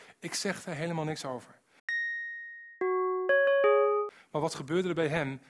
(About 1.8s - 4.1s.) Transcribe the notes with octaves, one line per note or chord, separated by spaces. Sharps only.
A#6
F#4
C#5
C#5
G#4